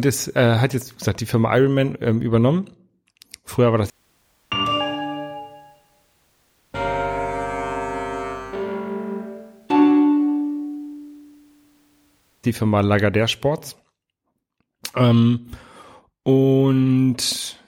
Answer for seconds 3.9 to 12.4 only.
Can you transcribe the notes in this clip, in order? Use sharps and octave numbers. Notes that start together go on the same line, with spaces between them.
G2 D6 F7
D3 D5
G#5
G1 C3 C#4 A#4 F5
G3 A3
D4 F#4 C#5 F#5 A5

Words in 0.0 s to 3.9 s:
das äh, hat jetzt, wie gesagt, die Firma Ironman ähm, übernommen. Früher war das